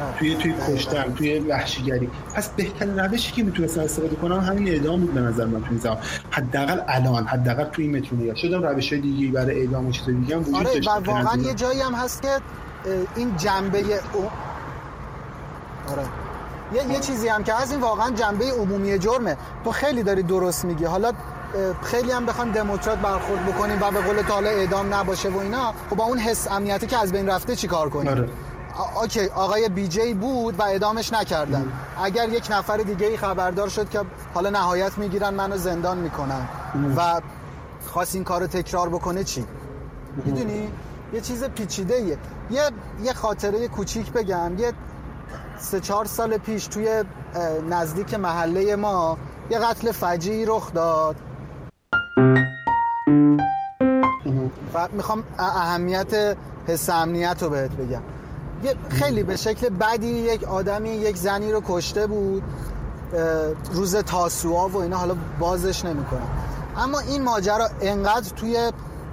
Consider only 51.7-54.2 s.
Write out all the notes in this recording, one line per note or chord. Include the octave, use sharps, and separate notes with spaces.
F6
C3
A#6
A#5
D3
G5
C4
C6